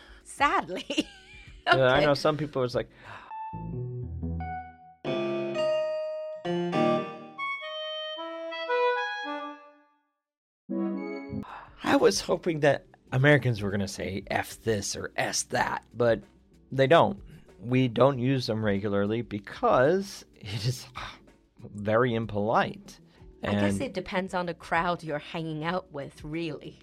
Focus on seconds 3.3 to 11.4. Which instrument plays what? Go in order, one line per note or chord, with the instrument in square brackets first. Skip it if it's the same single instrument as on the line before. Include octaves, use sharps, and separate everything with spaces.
[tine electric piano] A5
A1
B2
E2
E2
F#5
[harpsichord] C#2 C3
D#5 A#5
F3
A#2 D#3 G3 G4
[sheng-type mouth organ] C#6
D#5
E4
E5
B4
G#5
D4
[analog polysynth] G3 B3 E4 C#5 D#5
C#4 E4 G#4 C#7
D#2 G#2 C#3 G#3 C4